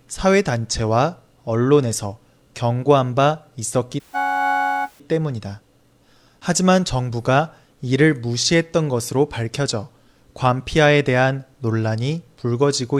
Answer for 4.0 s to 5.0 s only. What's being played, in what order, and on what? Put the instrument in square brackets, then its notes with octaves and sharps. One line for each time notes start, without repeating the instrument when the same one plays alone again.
[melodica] C#4 F#5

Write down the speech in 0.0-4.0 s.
사회단체와 언론에서 경고한 바 있었기